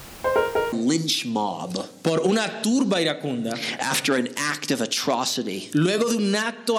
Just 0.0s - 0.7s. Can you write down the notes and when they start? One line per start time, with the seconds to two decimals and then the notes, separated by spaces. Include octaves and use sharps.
0.24 C5
0.36 A#4
0.55 A#4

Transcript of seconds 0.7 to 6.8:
lynch mob por una turba iracunda, after an act of atrocity, luego de un acto